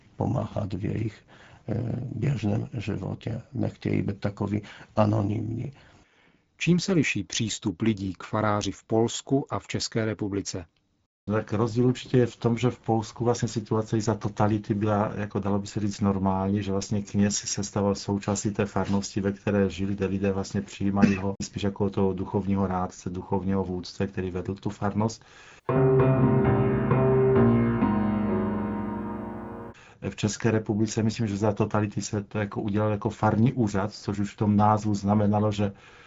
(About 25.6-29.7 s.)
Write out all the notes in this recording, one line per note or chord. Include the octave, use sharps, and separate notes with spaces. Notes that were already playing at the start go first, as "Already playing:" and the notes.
C3
C#2 C#3
C2 C3
A#2
G#2
A#1 A#2
C2 C3
A#1 A#2
A#2
G#2
F#2